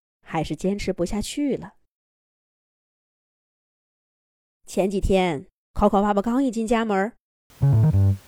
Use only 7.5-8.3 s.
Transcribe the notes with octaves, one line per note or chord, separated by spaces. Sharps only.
C#3
A2
D#3
G2